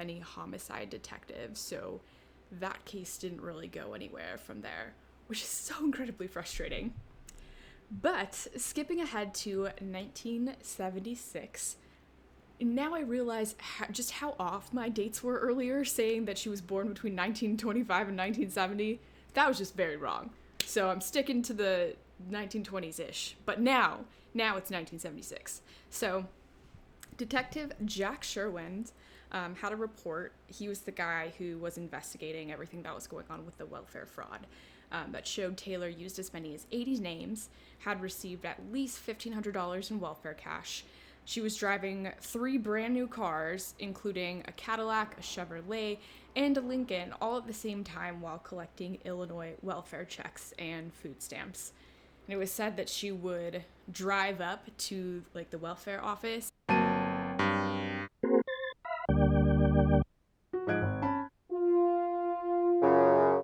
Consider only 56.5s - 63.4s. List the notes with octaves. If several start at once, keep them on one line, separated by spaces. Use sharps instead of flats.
G1 F#3 A#3 C4 A5 D#7
G2
A#3 C4 F#4 G#4 A#4 C5
C5 A6
E5 F5 B5
D2 D3 G3 A#3 D5 G5
F#4
G#2 F3 D#5 F#6 G#6 D7
G#1
C#4 A5 B5
F4
F#2 C#3